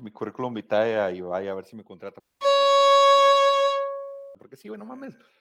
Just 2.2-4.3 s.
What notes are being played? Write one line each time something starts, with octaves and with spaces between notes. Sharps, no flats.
C#5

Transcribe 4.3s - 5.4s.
Porque sí, güey, no mames.